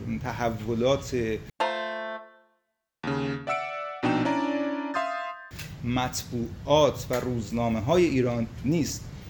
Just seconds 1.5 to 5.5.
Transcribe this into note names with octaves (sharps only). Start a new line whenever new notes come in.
A3 F4 C5 A#5
D#2 C#3
D5 E5 F#5 E6 C#7 D7
A#1 B2 D4 D#4 G5 E7
C#4 D4 E4 D5 A#5
E5 F5 C6 D#6 G6 A6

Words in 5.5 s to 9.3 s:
مطبوعات و روزنامه های ایران نیست.